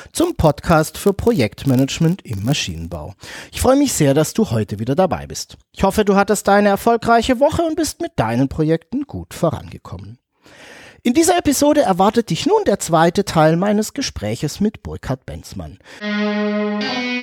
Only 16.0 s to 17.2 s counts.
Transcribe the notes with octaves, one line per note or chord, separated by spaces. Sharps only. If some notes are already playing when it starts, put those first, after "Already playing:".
Already playing: G#3
C4
B3